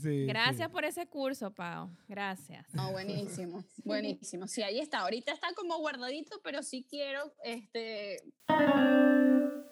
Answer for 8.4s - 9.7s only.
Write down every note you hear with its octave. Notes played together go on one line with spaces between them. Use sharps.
D#4
D4
C#4
C4 D4